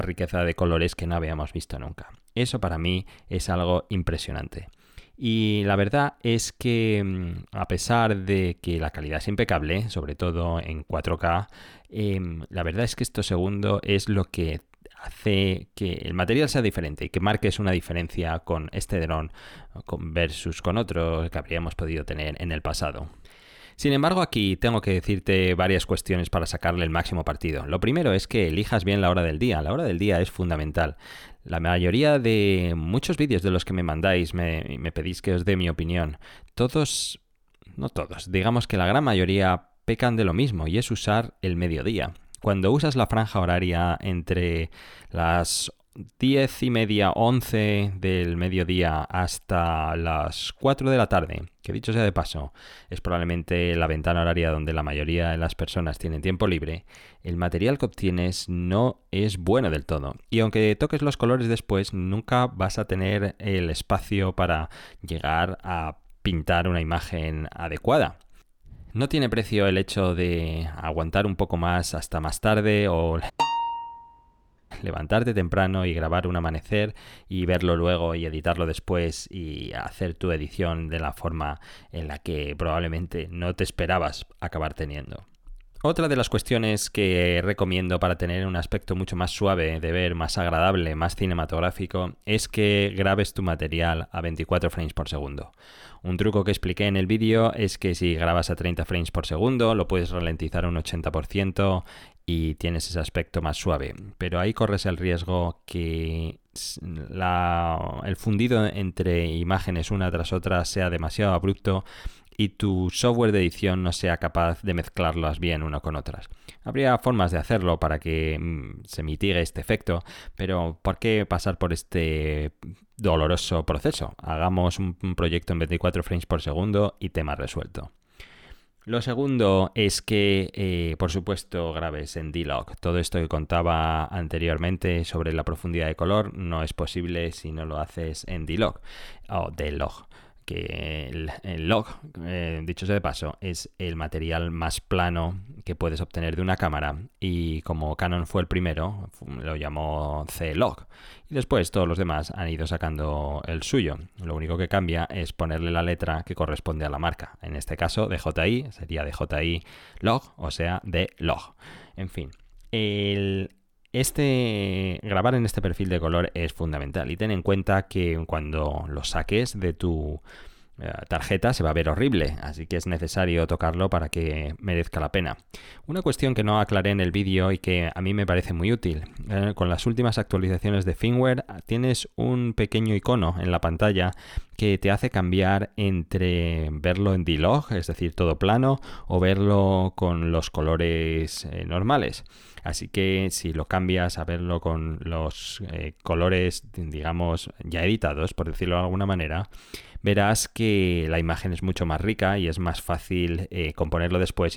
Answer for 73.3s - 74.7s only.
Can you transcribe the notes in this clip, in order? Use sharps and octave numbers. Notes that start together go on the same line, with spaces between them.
A#5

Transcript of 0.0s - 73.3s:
riqueza de colores que no habíamos visto nunca. Eso para mí es algo impresionante. Y la verdad es que mm, a pesar de que la calidad es impecable, sobre todo en 4K, em, la verdad es que esto segundo es lo que hace que el material sea diferente y que marques una diferencia con este dron versus con otros que habríamos podido tener en el pasado. Sin embargo, aquí tengo que decirte varias cuestiones para sacarle el máximo partido. Lo primero es que elijas bien la hora del día. La hora del día es fundamental. La mayoría de muchos vídeos de los que me mandáis me, me pedís que os dé mi opinión. Todos, no todos, digamos que la gran mayoría pecan de lo mismo y es usar el mediodía. Cuando usas la franja horaria entre las 10 y media, 11 del mediodía hasta las 4 de la tarde, que dicho sea de paso, es probablemente la ventana horaria donde la mayoría de las personas tienen tiempo libre, el material que obtienes no es bueno del todo. Y aunque toques los colores después, nunca vas a tener el espacio para llegar a pintar una imagen adecuada. No tiene precio el hecho de aguantar un poco más hasta más tarde o